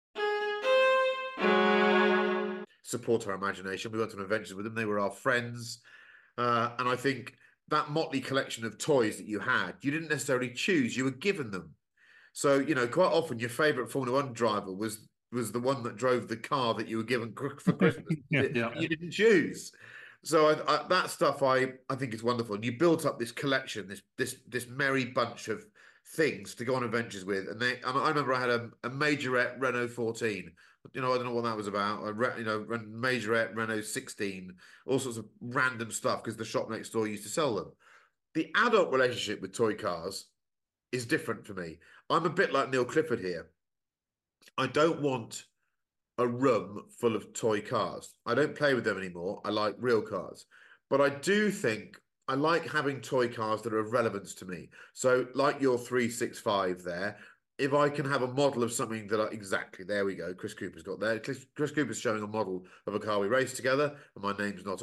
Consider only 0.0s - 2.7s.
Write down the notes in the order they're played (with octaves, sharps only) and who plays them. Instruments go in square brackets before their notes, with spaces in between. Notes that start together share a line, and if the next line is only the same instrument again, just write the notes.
[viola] G#4
C5
F#3 G#3